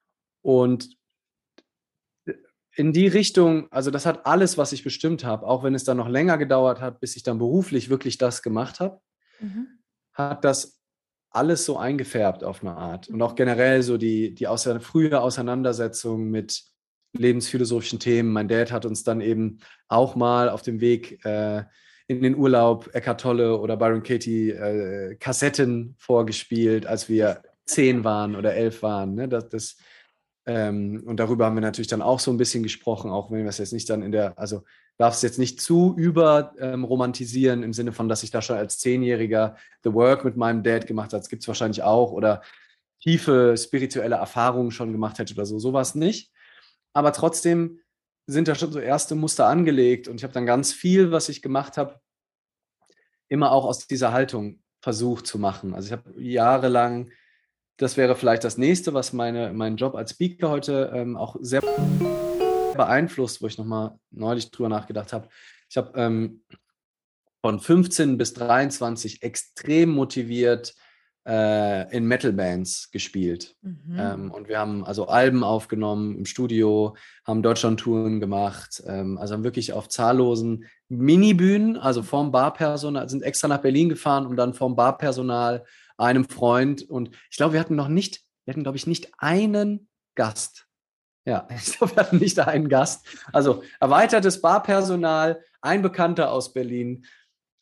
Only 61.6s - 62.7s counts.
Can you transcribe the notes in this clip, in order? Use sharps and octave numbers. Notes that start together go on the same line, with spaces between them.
G#4 F5
D3 F#3
F4 D#5
F#4 A4 F#5